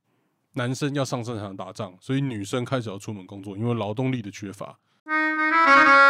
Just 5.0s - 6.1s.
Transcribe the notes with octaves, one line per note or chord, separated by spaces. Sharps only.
D#4
D#4
E4
C#4
D#4
C#4